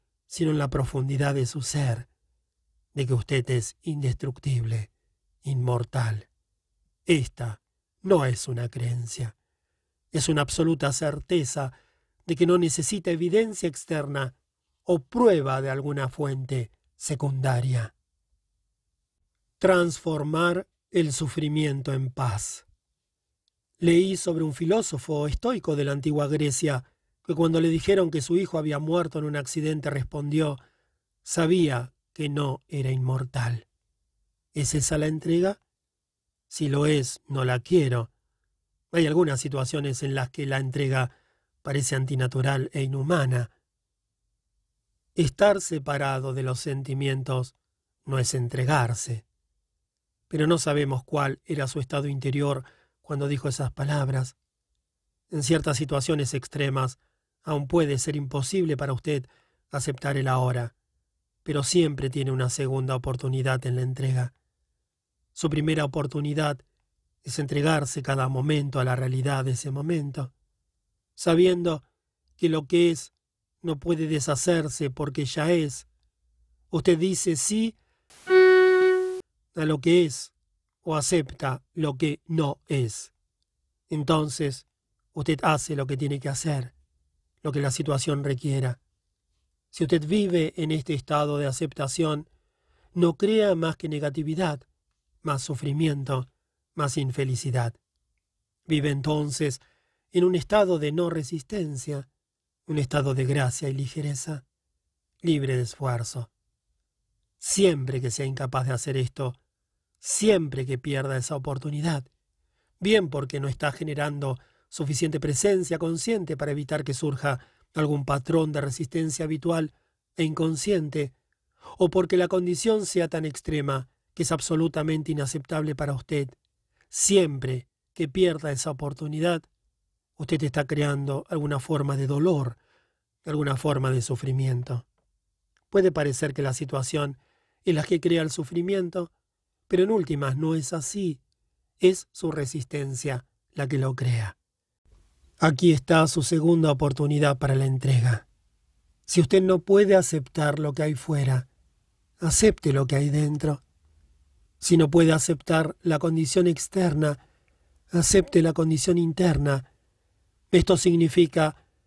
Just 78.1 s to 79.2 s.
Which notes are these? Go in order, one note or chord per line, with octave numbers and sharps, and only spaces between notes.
F#4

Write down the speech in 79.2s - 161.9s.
a lo que es o acepta lo que no es. Entonces, usted hace lo que tiene que hacer, lo que la situación requiera. Si usted vive en este estado de aceptación, no crea más que negatividad, más sufrimiento, más infelicidad. Vive entonces en un estado de no resistencia, un estado de gracia y ligereza, libre de esfuerzo. Siempre que sea incapaz de hacer esto, siempre que pierda esa oportunidad, bien porque no está generando suficiente presencia consciente para evitar que surja algún patrón de resistencia habitual e inconsciente, o porque la condición sea tan extrema que es absolutamente inaceptable para usted. Siempre que pierda esa oportunidad, usted está creando alguna forma de dolor, alguna forma de sufrimiento. Puede parecer que la situación es la que crea el sufrimiento, pero en últimas no es así es su resistencia la que lo crea. Aquí está su segunda oportunidad para la entrega. Si usted no puede aceptar lo que hay fuera, acepte lo que hay dentro. Si no puede aceptar la condición externa, acepte la condición interna. Esto significa